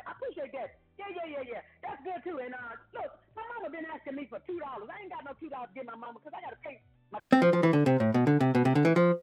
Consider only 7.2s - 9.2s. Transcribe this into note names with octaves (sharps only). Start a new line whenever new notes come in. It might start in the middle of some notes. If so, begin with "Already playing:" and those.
C4
F3
F3
E3
D3
C3
A2
B2
D3
C3
B2
C3
D3
E3
F3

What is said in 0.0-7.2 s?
I appreciate that. Yeah, yeah, yeah, yeah. That's good too. And uh, look, my mama been asking me for two dollars. I ain't got no two dollars to give my mama because I gotta pay my